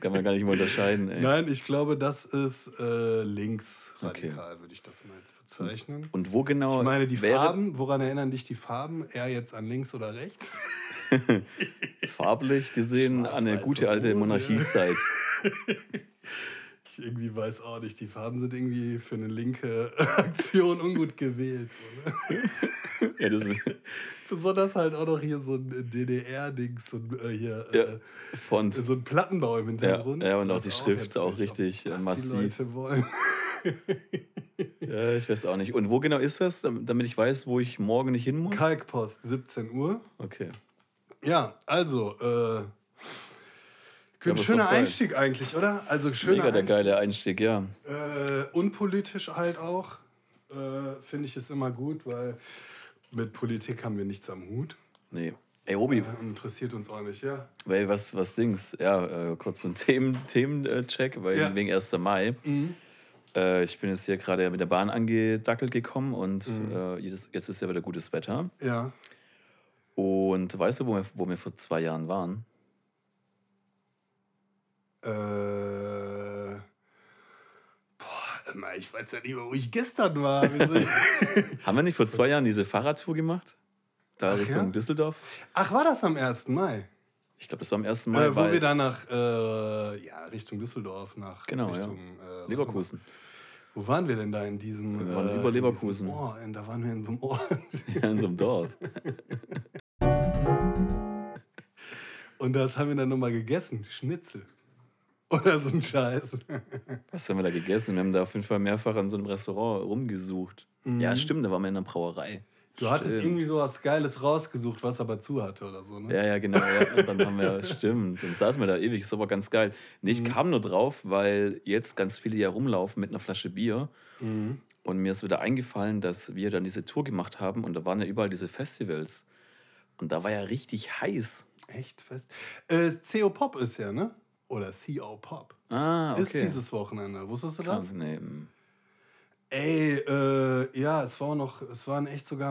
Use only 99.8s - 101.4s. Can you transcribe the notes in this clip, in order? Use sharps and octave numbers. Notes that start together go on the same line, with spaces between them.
C#3 D4 F#4
D3
F3
D3
C#3
D3 F4 G#4
F#3
F#3
G#3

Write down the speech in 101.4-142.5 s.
Und das haben wir dann nochmal gegessen. Schnitzel. Oder so ein Scheiß. Was haben wir da gegessen? Wir haben da auf jeden Fall mehrfach an so einem Restaurant rumgesucht. Ja, stimmt, da waren wir in einer Brauerei. Mhm. Du hattest Stimmt. irgendwie so was Geiles rausgesucht, was aber zu hatte oder so, ne? Ja, ja, genau. Ja. Und dann haben wir, stimmt. Dann saßen wir da ewig, ist aber ganz geil. Nee, Mhm. ich kam nur drauf, weil jetzt ganz viele ja rumlaufen mit einer Flasche Bier. Mhm. Und mir ist wieder eingefallen, dass wir dann diese Tour gemacht haben und da waren ja überall diese Festivals. Und da war ja richtig heiß. Echt fest. Äh, CO Pop ist ja, ne? Oder CO Pop. Ah, okay. Ist dieses Wochenende. Wusstest du das? Nee, mm. Ey, äh, ja, es war noch, es waren echt sogar